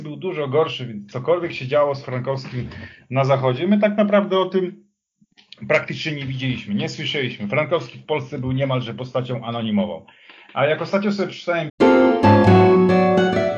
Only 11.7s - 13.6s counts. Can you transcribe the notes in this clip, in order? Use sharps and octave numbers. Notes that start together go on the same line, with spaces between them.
A#3 C4 F4 G4 A4
G#2 C#4 F4 A5
F#3 B3 E4 F#4
F#3 D5
F#4 F#5
D5 E5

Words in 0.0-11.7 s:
był dużo gorszy, więc cokolwiek się działo z Frankowskim na zachodzie, my tak naprawdę o tym praktycznie nie widzieliśmy, nie słyszeliśmy. Frankowski w Polsce był niemalże postacią anonimową. A jak ostatnio sobie przeczytałem